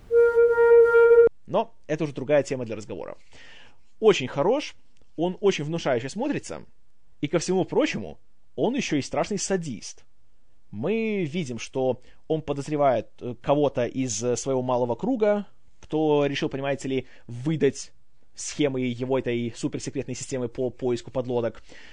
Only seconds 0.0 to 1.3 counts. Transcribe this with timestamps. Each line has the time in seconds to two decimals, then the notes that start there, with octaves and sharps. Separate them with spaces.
0.12 A#4
0.46 A#4
0.80 A#4
1.10 A#4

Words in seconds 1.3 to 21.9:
Но это уже другая тема для разговора. Очень хорош, он очень внушающе смотрится, и ко всему прочему, он еще и страшный садист. Мы видим, что он подозревает э, кого-то из э, своего малого круга, кто решил, понимаете ли, выдать схемы его этой суперсекретной системы по поиску подлодок.